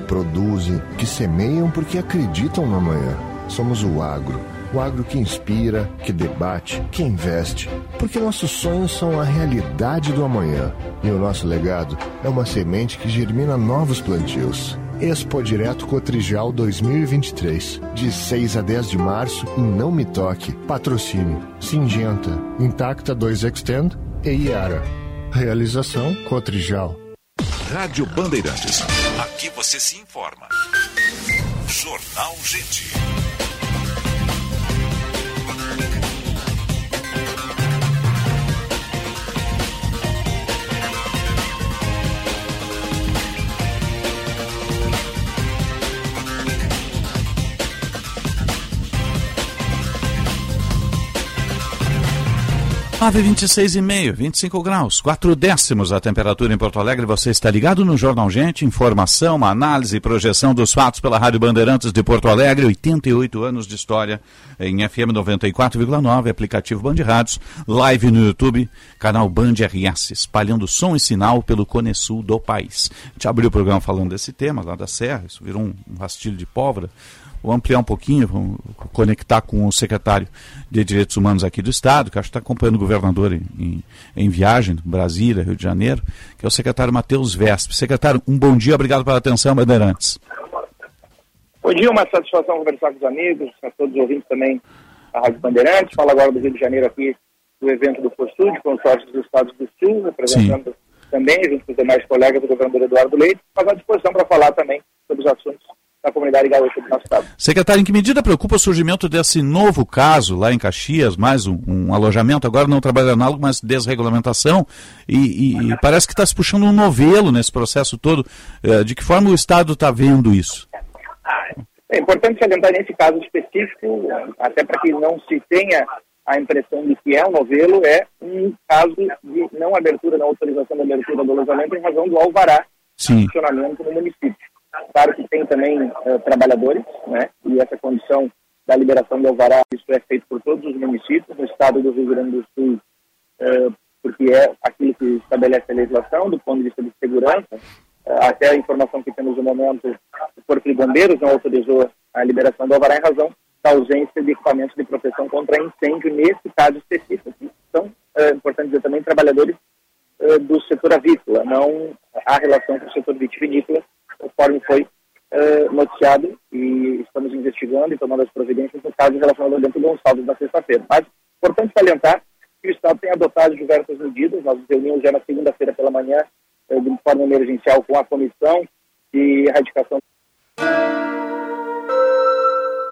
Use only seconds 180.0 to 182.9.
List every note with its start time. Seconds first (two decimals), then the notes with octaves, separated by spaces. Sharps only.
180.58 A#3 D4 E4 A#4
181.89 C5 E6